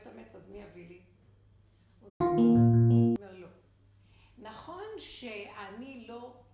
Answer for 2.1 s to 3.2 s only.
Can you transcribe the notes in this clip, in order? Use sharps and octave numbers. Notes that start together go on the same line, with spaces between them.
D#3 F4
A#3
A#2
A#2
A#3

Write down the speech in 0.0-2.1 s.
אתאמץ, אז מי יביא לי? הוא